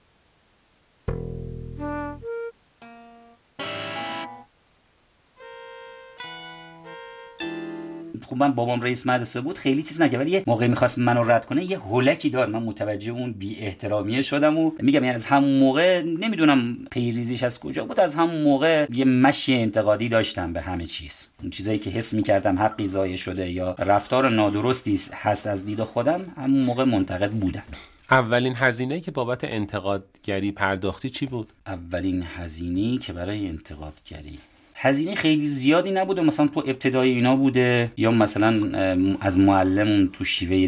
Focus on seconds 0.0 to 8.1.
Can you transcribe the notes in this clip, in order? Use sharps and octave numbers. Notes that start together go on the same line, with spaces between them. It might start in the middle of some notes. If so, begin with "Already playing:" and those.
E1
D4
A#4
A#3
D#3 G3 C#4 E4
A#2 B3
A#4 C5
E3 B4 F#5
A#4 C5
E3 G#3 D4 F4 G4 A5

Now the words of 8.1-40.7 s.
خب من بابام رئیس مدرسه بود خیلی چیز نگه ولی یه موقع می‌خواست منو رد کنه یه هولکی داد. من متوجه اون بی احترامیه شدم و میگم یعنی از همون موقع نمی‌دونم پیریزیش از کجا بود. از همون موقع یه مشی انتقادی داشتم به همه چیز. اون چیزایی که حس می‌کردم حقی ضایع شده یا رفتار نادرست هست از دید خودم همون موقع منتقد بودم. اولین هزینه که بابت انتقادگری پرداختی چی بود؟ اولین هزینه که برای انتقادگری هزینه خیلی زیادی نبوده. مثلا تو ابتدای اینا بوده یا مثلا از معلم تو شیوه